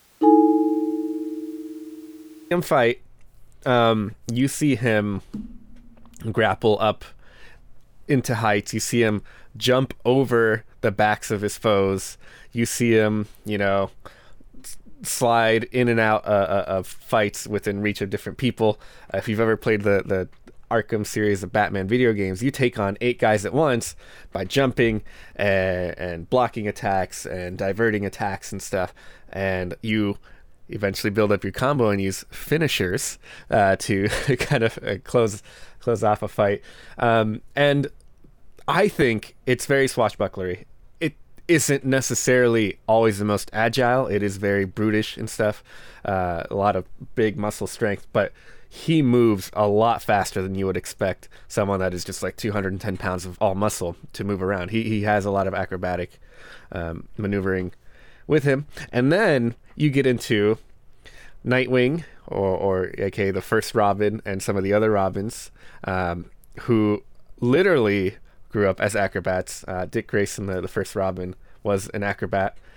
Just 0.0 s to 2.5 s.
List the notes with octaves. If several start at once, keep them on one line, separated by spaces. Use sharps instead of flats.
D#4 E4 A4 G#5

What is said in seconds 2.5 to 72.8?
him fight, um, you see him grapple up into heights. You see him jump over the backs of his foes. You see him, you know, slide in and out uh, uh, of fights within reach of different people. Uh, if you've ever played the the Arkham series of Batman video games, you take on eight guys at once by jumping and, and blocking attacks and diverting attacks and stuff, and you eventually build up your combo and use finishers uh, to kind of uh, close close off a fight. Um, and I think it's very swashbucklery. It isn't necessarily always the most agile. It is very brutish and stuff. Uh, a lot of big muscle strength, but he moves a lot faster than you would expect someone that is just like 210 pounds of all muscle to move around. He he has a lot of acrobatic um, maneuvering with him, and then you get into Nightwing or or aka the first Robin and some of the other Robins um, who literally grew up as acrobats. Uh, Dick Grayson, the, the first Robin, was an acrobat.